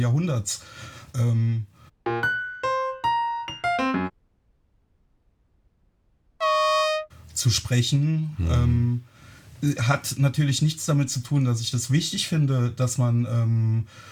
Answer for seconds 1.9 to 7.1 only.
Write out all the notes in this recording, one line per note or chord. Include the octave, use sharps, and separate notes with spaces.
A#2
F#6
C5
A#5
F7
F5
C4
F#2
D#5 C#6